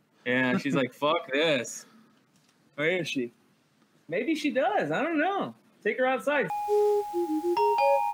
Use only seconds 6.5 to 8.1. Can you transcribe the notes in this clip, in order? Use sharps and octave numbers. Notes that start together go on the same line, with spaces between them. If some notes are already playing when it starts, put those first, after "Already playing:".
Already playing: G#5
G#4
F4
D#4
F4
G#4 A#5
C#5 G#5